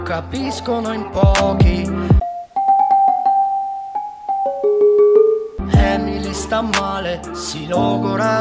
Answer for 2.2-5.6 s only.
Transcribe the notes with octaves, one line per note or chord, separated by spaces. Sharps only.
F5
G5
G5
G#5
G5
F#5
G5
G#5
G5
C#5
G#4
G#4
G#4
A4